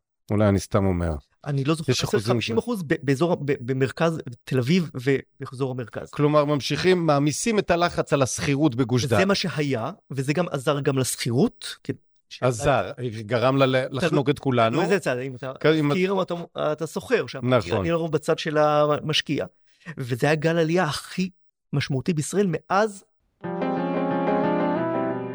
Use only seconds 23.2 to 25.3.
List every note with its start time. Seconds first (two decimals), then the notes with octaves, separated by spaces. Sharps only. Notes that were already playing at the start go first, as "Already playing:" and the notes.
23.43 F3 G3
23.60 G#3 C4
23.77 F3 C#4
23.94 G#3 C4
24.11 F3
24.27 G#3 C4
24.43 F3 D4
24.60 G#3 C4
24.76 B2 E4
24.93 G3 C4
25.10 B2